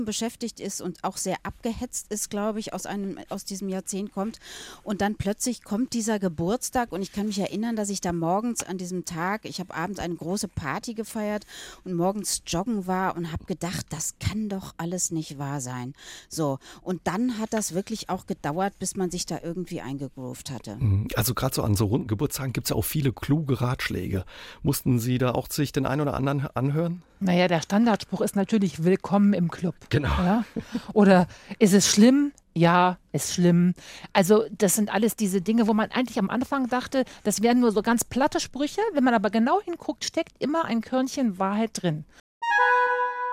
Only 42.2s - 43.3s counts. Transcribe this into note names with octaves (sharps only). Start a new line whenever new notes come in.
A#5
G#5
B4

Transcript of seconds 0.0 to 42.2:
beschäftigt ist und auch sehr abgehetzt ist, glaube ich, aus, einem, aus diesem Jahrzehnt kommt. Und dann plötzlich kommt dieser Geburtstag und ich kann mich erinnern, dass ich da morgens an diesem Tag, ich habe abends eine große Party gefeiert und morgens joggen war und habe gedacht, das kann doch alles nicht wahr sein. So, und dann hat das wirklich auch gedauert, bis man sich da irgendwie eingegroovt hatte. Mhm. Also gerade so an so runden Geburtstagen gibt es ja auch viele kluge Ratschläge. Mussten Sie da auch sich den einen oder anderen anhören? Naja, der Standardspruch ist natürlich Willkommen im Club. Genau. Ja? Oder ist es schlimm? Ja, ist schlimm. Also das sind alles diese Dinge, wo man eigentlich am Anfang dachte, das wären nur so ganz platte Sprüche. Wenn man aber genau hinguckt, steckt immer ein Körnchen Wahrheit drin.